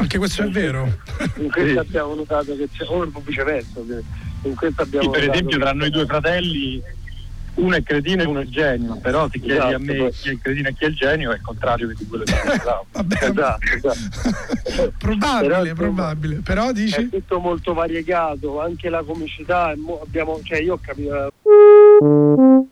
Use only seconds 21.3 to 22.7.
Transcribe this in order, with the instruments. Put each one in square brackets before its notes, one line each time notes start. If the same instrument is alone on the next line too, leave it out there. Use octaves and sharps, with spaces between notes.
[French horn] G#4
D3
C4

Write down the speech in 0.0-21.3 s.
Anche questo è vero. In questo abbiamo notato che c'è, o viceversa, in questo abbiamo Sì, per esempio tra noi due fratelli uno è cretino e uno è genio, però se chiedi Esatto, a me poi- chi è il cretino e chi è il genio è il contrario di quello che pensavo. Esatto, esatto. Probabile, Però, probabile. Però dici? È tutto molto variegato, anche la comicità, è mo- abbiamo, cioè io ho capito, la